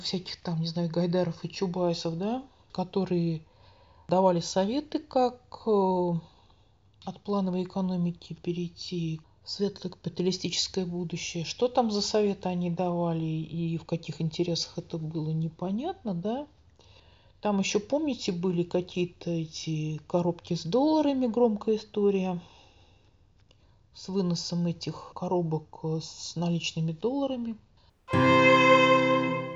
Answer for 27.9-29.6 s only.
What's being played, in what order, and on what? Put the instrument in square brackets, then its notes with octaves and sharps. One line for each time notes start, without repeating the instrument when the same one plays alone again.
[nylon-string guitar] C3 E3 [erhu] C5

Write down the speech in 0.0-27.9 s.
всяких там, не знаю, Гайдаров и Чубайсов, да, которые давали советы, как э, от плановой экономики перейти в светлое капиталистическое будущее. Что там за советы они давали и в каких интересах это было, непонятно, да. Там еще, помните, были какие-то эти коробки с долларами, громкая история, с выносом этих коробок с наличными долларами–